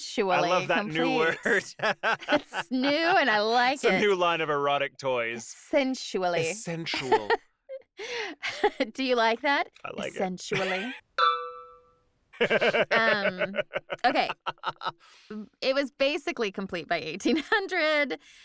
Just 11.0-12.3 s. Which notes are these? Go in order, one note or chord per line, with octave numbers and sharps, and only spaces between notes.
B4 D6 E6